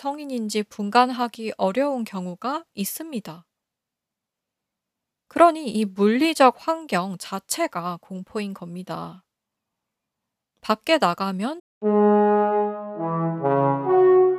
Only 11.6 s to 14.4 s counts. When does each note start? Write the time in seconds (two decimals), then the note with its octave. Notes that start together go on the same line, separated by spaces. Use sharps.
11.84 G#3
12.97 E3
13.41 C#3
13.86 F#4